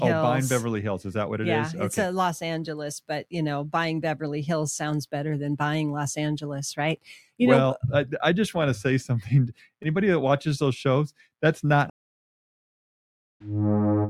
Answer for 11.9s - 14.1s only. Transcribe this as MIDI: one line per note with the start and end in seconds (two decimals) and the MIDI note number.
13.43 14.03 44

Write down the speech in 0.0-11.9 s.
oh buying Beverly Hills. Is that what it is? yeah, it's okay. a Los Angeles, but you know, buying Beverly Hills sounds better than buying Los Angeles, right? You know, well, I, I just want to say something. Anybody that watches those shows, that's not